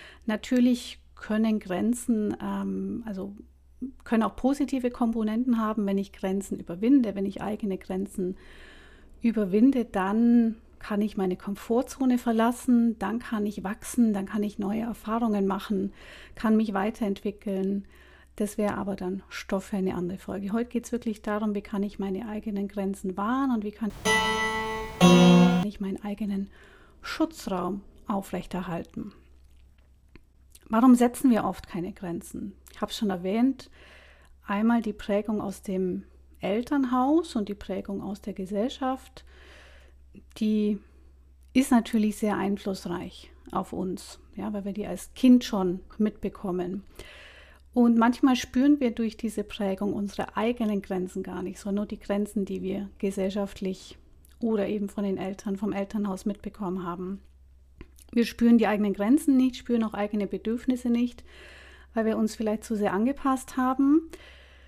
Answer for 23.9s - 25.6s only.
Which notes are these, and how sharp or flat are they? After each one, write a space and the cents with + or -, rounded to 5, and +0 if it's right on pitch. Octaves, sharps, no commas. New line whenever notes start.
A3 +0 B5 +0
F3 +15 B3 -20 C#5 -25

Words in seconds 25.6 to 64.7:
ich meinen eigenen Schutzraum aufrechterhalten. Warum setzen wir oft keine Grenzen? Ich habe es schon erwähnt, einmal die Prägung aus dem Elternhaus und die Prägung aus der Gesellschaft, die ist natürlich sehr einflussreich auf uns, ja, weil wir die als Kind schon mitbekommen. Und manchmal spüren wir durch diese Prägung unsere eigenen Grenzen gar nicht, sondern nur die Grenzen, die wir gesellschaftlich oder eben von den Eltern, vom Elternhaus mitbekommen haben. Wir spüren die eigenen Grenzen nicht, spüren auch eigene Bedürfnisse nicht, weil wir uns vielleicht zu sehr angepasst haben.